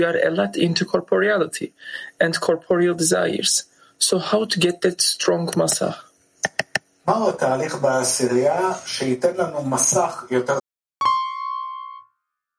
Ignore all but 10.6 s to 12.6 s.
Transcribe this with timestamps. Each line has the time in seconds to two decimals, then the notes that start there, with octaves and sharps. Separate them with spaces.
11.01 C6 C#6